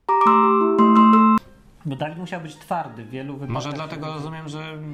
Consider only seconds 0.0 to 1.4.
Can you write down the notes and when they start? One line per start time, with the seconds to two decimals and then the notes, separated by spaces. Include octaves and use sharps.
0.09 G4 A#5 D6
0.21 D6
0.26 A3 C6 E6
0.43 G4
0.61 E4
0.79 A3 C6 E6
0.96 A3 C6 E6
1.13 A4 C6 E6